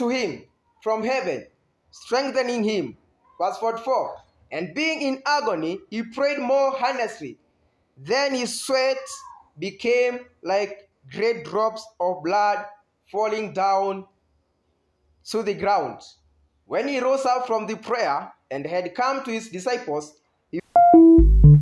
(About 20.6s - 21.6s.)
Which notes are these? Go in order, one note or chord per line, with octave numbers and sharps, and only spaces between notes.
F5
E4
G#1
D3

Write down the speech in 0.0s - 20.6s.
to him from heaven, strengthening him. Verse 44. And being in agony, he prayed more earnestly. Then his sweat became like great drops of blood falling down to the ground. When he rose up from the prayer and had come to his disciples, he